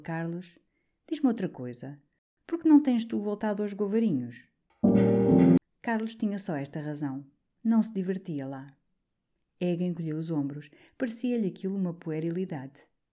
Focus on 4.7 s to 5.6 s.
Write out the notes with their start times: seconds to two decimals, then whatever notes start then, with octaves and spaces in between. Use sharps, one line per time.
4.83 A#2 G3 A#3 C#4
5.26 F3 A3 C4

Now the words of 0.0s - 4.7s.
Carlos, diz-me outra coisa. Por que não tens tu voltado aos govarinhos?